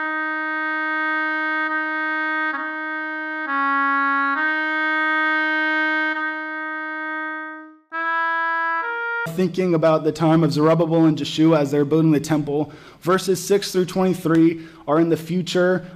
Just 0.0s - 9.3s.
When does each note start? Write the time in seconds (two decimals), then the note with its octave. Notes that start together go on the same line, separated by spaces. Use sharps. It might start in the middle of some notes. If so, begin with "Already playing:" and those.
Already playing: D#4
1.69 D#4
2.53 C#4
2.57 D#4
3.47 C#4
4.35 D#4
6.15 D#4
7.93 E4
8.82 A#4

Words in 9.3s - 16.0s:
thinking about the time of Zerubbabel and Jeshua as they're building the temple, verses 6 through 23 are in the future,